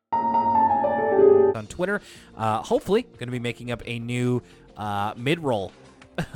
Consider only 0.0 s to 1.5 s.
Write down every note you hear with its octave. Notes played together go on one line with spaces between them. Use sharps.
A#5
A#5
A5
G#5
D5
A4
G4
G#4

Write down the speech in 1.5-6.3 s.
on Twitter. Uh, hopefully, going to be making up a new uh, mid roll.